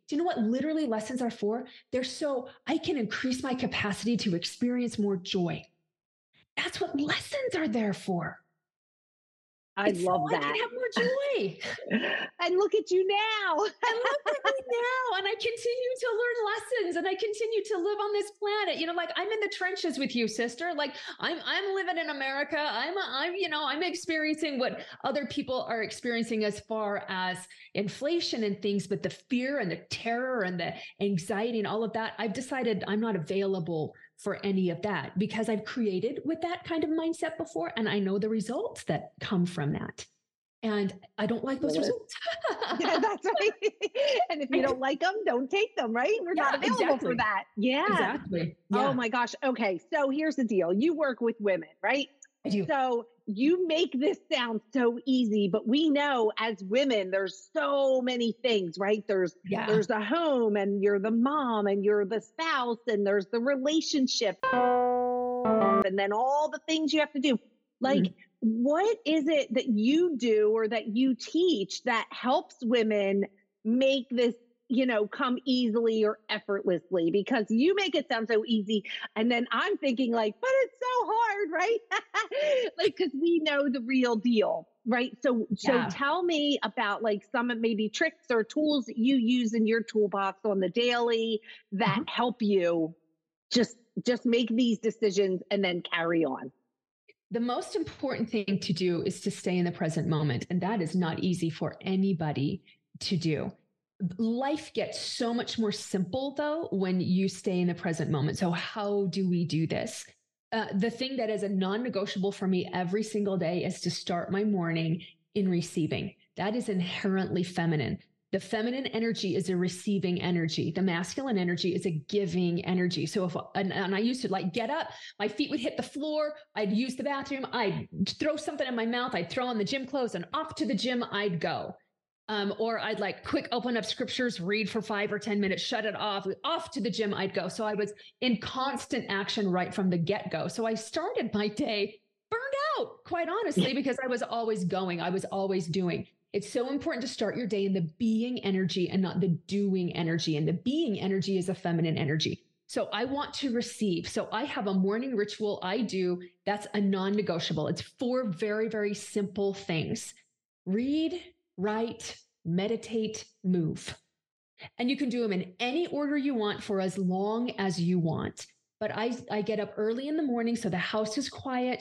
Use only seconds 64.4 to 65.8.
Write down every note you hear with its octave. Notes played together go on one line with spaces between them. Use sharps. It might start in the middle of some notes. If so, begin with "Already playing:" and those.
C5
B3 B4
A3 A4
G3 G4